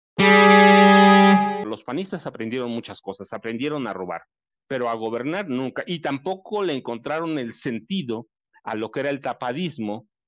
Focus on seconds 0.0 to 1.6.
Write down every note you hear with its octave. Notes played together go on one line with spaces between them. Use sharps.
G3 G#4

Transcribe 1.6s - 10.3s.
Los panistas aprendieron muchas cosas, aprendieron a robar, pero a gobernar nunca, y tampoco le encontraron el sentido a lo que era el tapadismo.